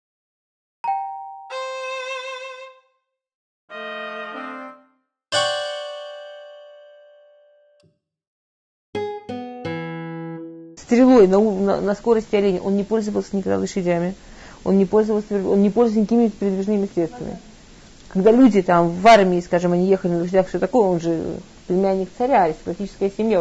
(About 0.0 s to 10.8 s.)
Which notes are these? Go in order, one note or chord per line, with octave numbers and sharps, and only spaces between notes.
G5 A#5
C5
F3 A3 D#5
C4 D4
C5 D5 F#5 G5 C#6
G#4
B3
E3